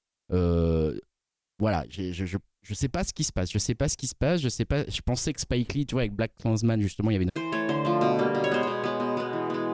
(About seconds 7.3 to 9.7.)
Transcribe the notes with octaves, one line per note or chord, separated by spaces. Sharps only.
E3 C5
A3 C#5
D3 C5
F3 A3
B2
G3 A#3
B2
C#5
G#3 B3 C5
B2 C#5
G#3 B3
B2
G#3 B3
E3
G#3 B3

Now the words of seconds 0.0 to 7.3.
Euh, voilà, je, je, je sais pas ce qui se passe. Je sais pas ce qui se passe. Je sais pas. Je pensais que Spike Lee, tu vois, avec Black Clansman, justement, il y avait une